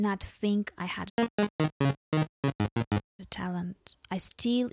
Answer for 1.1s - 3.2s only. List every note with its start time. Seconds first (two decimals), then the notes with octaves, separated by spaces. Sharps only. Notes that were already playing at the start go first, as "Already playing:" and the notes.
1.18 A#3
1.38 G#3
1.60 D#3
1.81 C#3
2.13 D#3
2.44 C#3
2.60 G#2
2.76 A#2
2.92 G#2